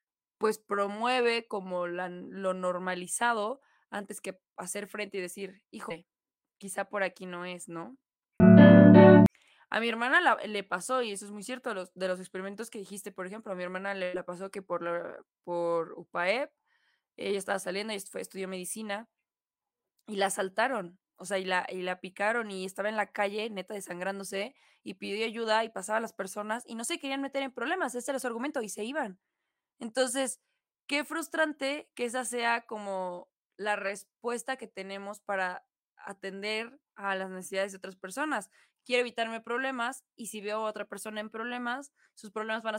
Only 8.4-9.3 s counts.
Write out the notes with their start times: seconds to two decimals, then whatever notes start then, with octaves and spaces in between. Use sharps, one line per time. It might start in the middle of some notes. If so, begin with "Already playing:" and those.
Already playing: A2 F#3
8.57 B3 D4
8.94 D4 F#4